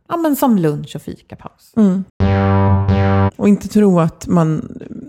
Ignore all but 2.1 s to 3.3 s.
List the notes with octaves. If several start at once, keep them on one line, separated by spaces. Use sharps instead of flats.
G2
G2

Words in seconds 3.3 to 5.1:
Och inte tro att man